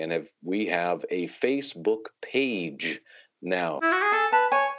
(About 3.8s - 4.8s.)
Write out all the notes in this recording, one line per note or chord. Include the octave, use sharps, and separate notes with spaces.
E4
F#4
G#4
A4 G#5
B4 A5
C#5 G#5